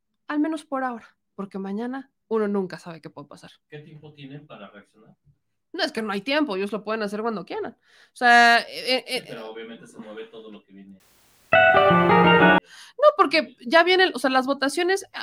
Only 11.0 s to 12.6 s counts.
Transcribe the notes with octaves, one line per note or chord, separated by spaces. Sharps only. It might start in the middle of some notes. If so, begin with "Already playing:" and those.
E5 F#5
G4 D5
F3
G#4 A#4
D#4 A#4 A#5
F#3 D4 E4 G#5 F#6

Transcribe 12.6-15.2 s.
No, porque ya vienen, o sea, las votaciones,